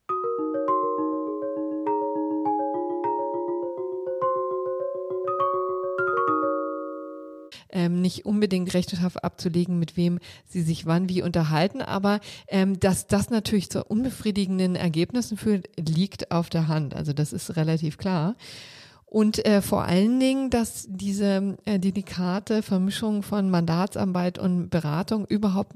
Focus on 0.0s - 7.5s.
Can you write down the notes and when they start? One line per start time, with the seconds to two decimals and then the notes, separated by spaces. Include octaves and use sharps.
0.09 F#4 D#6
0.24 A#4
0.39 D#4
0.54 C#5
0.68 F#4 C6
0.83 A#4
0.98 D#4
1.12 C#5
1.27 G#4
1.42 C#5
1.57 D#4
1.71 D#4
1.86 G#4 A#5
2.01 C#5
2.16 D#4
2.31 D#4
2.45 G#4 G#5
2.59 C#5
2.74 F4
2.90 F4
3.04 G#4 A#5
3.19 C#5
3.34 F4
3.48 F4
3.63 C5
3.78 F#4
3.92 F#4
4.07 C5
4.22 C5 C6
4.36 F#4
4.51 F#4
4.66 C5
4.80 C#5
4.95 F#4
5.10 F#4
5.24 C#5 D#6
5.39 C#5 C#6
5.53 F#4
5.69 F#4
5.83 C#5
5.98 F#4 F6
6.07 D#6
6.13 A#4 C#6
6.28 D#4 D#6
6.43 C#5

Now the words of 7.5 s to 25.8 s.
ähm, nicht unbedingt Rechenschaft abzulegen, mit wem sie sich wann wie unterhalten. Aber ähm, dass das natürlich zu unbefriedigenden Ergebnissen führt, liegt auf der Hand. Also das ist relativ klar. Und äh, vor allen Dingen, dass diese äh, delikate Vermischung von Mandatsarbeit und Beratung überhaupt